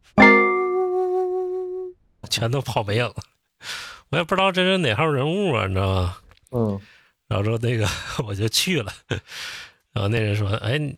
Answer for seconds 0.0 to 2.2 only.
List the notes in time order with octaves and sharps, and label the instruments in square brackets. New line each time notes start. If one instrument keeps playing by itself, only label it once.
[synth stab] G#3 C4 A#4 [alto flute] F#4 [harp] D6 A6 C7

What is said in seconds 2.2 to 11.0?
全都跑没影了。我也不知道这是哪号人物啊，你知道吗？嗯然后说那个我就去了，然后那人说：“哎，